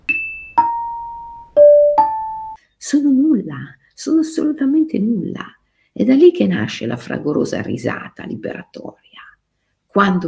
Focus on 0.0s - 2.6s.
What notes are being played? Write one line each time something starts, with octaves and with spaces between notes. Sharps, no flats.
E7
A#5
D5
A5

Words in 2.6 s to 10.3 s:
sono nulla, sono assolutamente nulla. È da lì che nasce la fragorosa risata liberatoria, quando